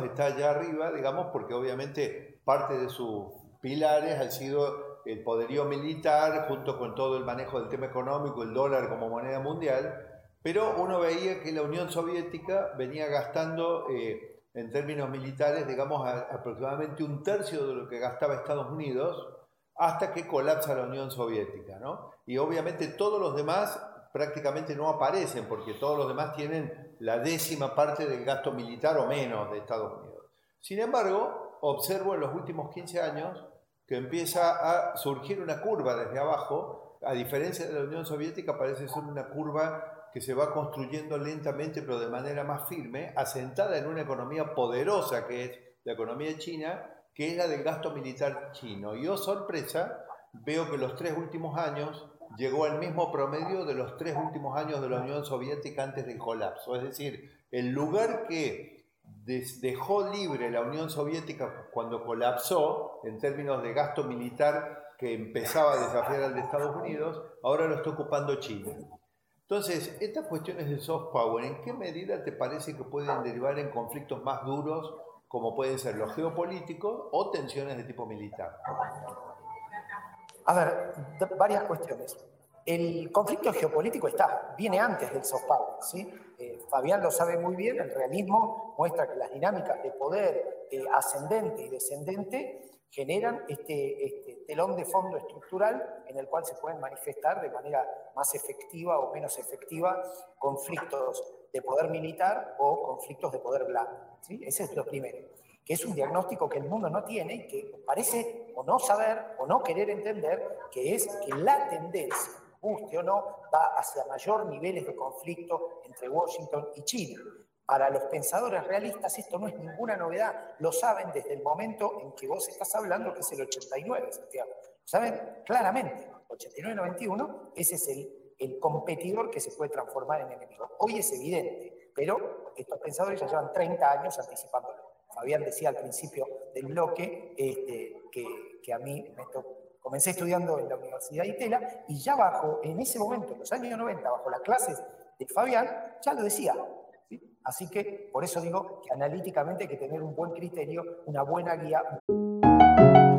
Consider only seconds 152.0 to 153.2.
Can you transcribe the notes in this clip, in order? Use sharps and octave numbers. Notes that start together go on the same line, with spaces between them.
G#3
D#2 G#5
F#5
C#3 F#3 E5
F#5